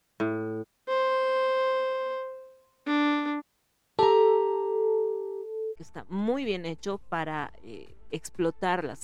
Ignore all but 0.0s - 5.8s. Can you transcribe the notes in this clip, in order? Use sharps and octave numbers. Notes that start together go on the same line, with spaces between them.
A2
C5
D4
G4 A4 A#5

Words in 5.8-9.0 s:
que está muy bien hecho para eh, explotar las